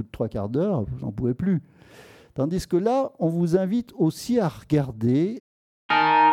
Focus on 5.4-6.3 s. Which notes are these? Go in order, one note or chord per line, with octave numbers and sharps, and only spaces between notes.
D#4 A#4 G#5 A5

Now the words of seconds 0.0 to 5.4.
de trois quarts d'heure, vous n'en pouvez plus. Tandis que là, on vous invite aussi à regarder